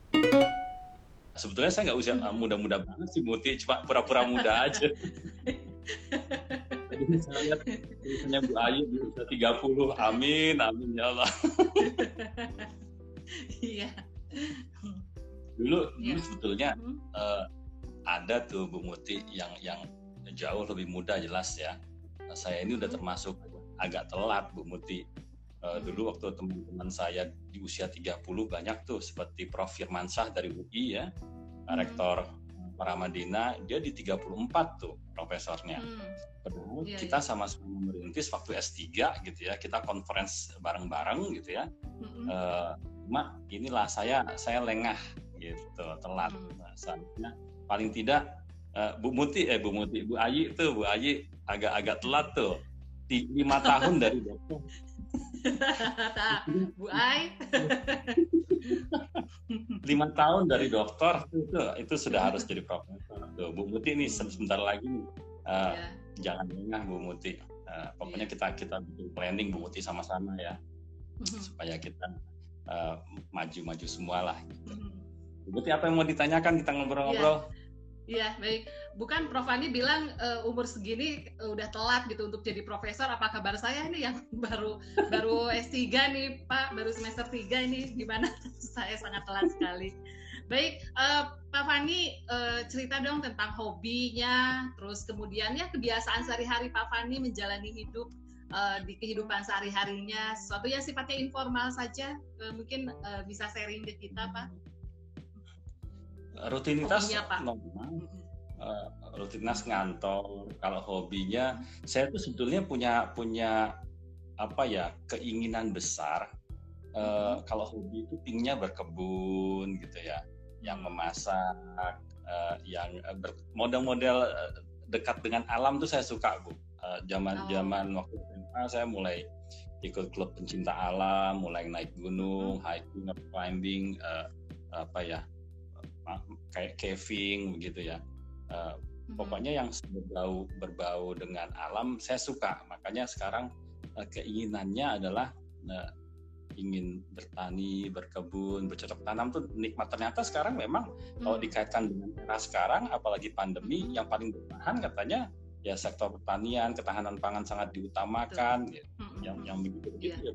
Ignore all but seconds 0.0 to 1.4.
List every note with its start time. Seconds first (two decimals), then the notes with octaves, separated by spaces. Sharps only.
0.14 D#4
0.23 B4
0.32 C#4
0.41 F#5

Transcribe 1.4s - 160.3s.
Sebetulnya saya nggak usia hmm. muda-muda banget sih Muti, cuma pura-pura muda aja. Jadi saya lihat tulisannya Bu Ayu di usia 30, amin, amin ya Allah. Iya. dulu, ya. dulu sebetulnya hmm. uh, ada tuh Bu Muti yang yang jauh lebih muda jelas ya. Saya ini udah termasuk agak telat Bu Muti Uh, dulu waktu teman-teman saya di usia 30 banyak tuh seperti Prof. Firmansyah dari UI ya, hmm. rektor Paramadina, dia di 34 tuh profesornya. Hmm. Padahal yeah, kita yeah. sama-sama merintis waktu S3 gitu ya, kita conference bareng-bareng gitu ya. Hmm. Uh, cuma inilah saya saya lengah gitu, telat. Hmm. Nah, seharusnya paling tidak uh, Bu Muti eh Bu Muti, Bu Ayi tuh Bu Ayi agak-agak telat tuh lima tahun dari dokter. Bu Ai. lima tahun dari dokter itu itu sudah harus jadi profesor. Tuh, Bu Muti ini sebentar lagi nih, uh, yeah. jangan lengah Bu Muti. Uh, pokoknya yeah. kita kita bikin planning Bu Muti sama-sama ya, mm-hmm. supaya kita eh, maju-maju uh, semua lah. Gitu. Mm-hmm. Bu Muti apa yang mau ditanyakan kita ngobrol-ngobrol? Yeah. Iya, baik. Bukan Prof. Ani bilang uh, umur segini uh, udah telat gitu untuk jadi profesor. Apa kabar saya nih yang baru baru S3 nih, Pak, baru semester 3 ini gimana? saya sangat telat sekali. Baik, uh, Pak Fani uh, cerita dong tentang hobinya, terus kemudian ya kebiasaan sehari-hari Pak Fani menjalani hidup uh, di kehidupan sehari-harinya, sesuatu yang sifatnya informal saja, uh, mungkin uh, bisa sharing ke kita, Pak rutinitas normal. Uh, rutinitas ngantor. Kalau hobinya saya tuh sebetulnya punya punya apa ya keinginan besar. Uh, kalau hobi itu pinginnya berkebun gitu ya yang memasak uh, yang model-model dekat dengan alam tuh saya suka bu. Zaman zaman oh. waktu SMA saya mulai ikut klub pencinta alam mulai naik gunung hmm. hiking climbing uh, apa ya kayak caving begitu ya. Uh, hmm. Pokoknya yang berbau berbau dengan alam saya suka. Makanya sekarang uh, keinginannya adalah uh, ingin bertani, berkebun, bercocok tanam tuh nikmat. Ternyata sekarang memang hmm. kalau dikaitkan dengan era sekarang, apalagi pandemi, hmm. yang paling bertahan katanya ya sektor pertanian, ketahanan pangan sangat diutamakan. Ya, hmm. Yang yang begitu begitu yeah.